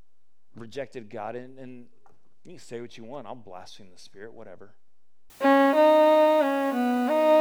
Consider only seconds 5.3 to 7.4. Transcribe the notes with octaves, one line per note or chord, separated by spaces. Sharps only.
C#4
D#4
C#4
B3
D#4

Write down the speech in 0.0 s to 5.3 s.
rejected God, and, and you say what you want. I'll blaspheme the Spirit, whatever.